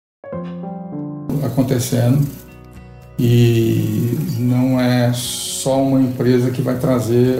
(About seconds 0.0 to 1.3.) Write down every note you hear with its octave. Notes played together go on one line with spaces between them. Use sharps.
C#5
F2 C5
G3
D3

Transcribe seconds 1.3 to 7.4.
acontecendo e não é só uma empresa que vai trazer